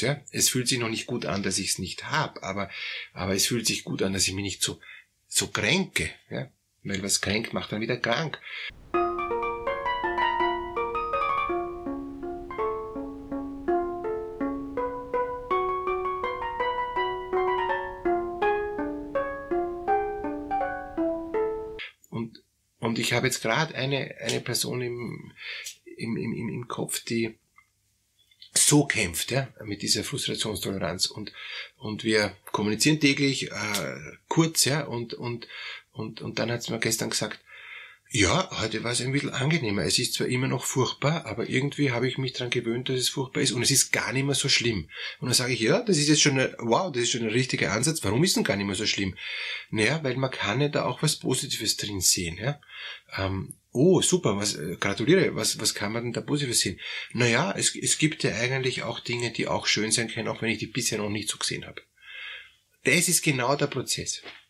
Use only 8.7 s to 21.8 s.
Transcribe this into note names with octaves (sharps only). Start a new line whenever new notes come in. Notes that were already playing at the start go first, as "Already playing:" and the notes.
F4 D#6
D6
A#4
D6
C#5 C6
B5
F4 A5
B5
A#5
F4 B5
A#4 D6
D#6
C#5 D#6
D6
C#6
D6
F4
C#4
F4
C6
A4 C#6
C#4
C#4
F4
A4
C#4
B4
B4
F#4 C#6
C#6
F#4 D6
C#6
B4 C6
A#5
B4 B5
B5
F#4 B5
F#4 C6
B5
A#5
C#5 A5
F4
G#4 G#5
D4
C#5
F4
G#4 G5
D4
G5
C#5 F#5
E4
A4